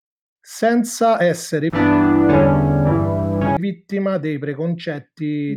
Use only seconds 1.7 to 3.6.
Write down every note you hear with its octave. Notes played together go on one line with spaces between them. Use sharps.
G2 E3 B3 D4
E2 D3 G3 C#4
G2 E3 G3
C#3 C#4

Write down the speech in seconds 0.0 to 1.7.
senza essere